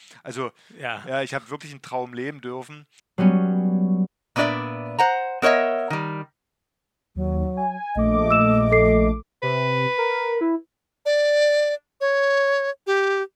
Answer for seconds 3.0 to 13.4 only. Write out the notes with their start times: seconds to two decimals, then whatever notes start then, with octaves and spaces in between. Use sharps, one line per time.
3.18 F#3 G3 B3 C#4
4.36 A#2 B3 D4 F4 D5 E5
4.99 C5 F#5 A#5
5.42 B3 A#4 C#5 D#5 E5
5.90 D#3 G3
7.16 D#2 F#3
7.57 G#5
7.96 A#1 A3 D#5 D6
8.31 E6 E7
8.72 A4 C7
9.43 C3 B4
9.98 A#4
10.41 E4
11.06 D5
12.01 C#5
12.87 G4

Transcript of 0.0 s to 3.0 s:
Also ja, ja ich habe wirklich einen Traum leben dürfen.